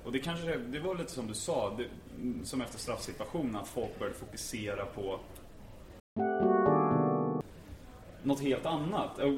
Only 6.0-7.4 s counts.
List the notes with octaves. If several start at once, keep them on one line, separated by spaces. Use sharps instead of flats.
A3 C4 G4 F#5
G3 A#3 F#4
D#3 B3 D4 G#4 A4 D5
C3 D#3 B3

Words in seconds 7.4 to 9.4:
något helt annat.